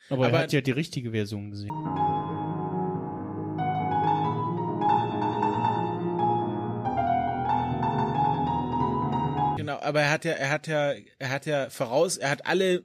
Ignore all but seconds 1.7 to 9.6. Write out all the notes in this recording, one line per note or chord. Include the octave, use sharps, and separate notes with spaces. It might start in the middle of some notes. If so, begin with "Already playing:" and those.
Already playing: D#3 A#5
F#2
G#5
G#1
D#3
F#3
F#3
G#1
G#1
D#3
G#1 F#5
F#5
F#2
G#5
D#3 G#5 A5
A#1 B5
F3
A#5
G#2
G#5
A#1 A5
G#2
A5
G#2 A#5
A5
A#1 A#5
A5
F3
F3
A#1 G#5
G#2
A#1
E1 G5
F5
E1 F#5
E1 G5
G#5
E1 A5
D2
A5
D2
A5
D3 G#5
A5
E1 G#5
A#5
E1
A#5
D2 B5
D2
A#5
D3
G#5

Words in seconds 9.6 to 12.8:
Genau, aber er hat ja, er hat ja, er hat ja voraus, er hat alle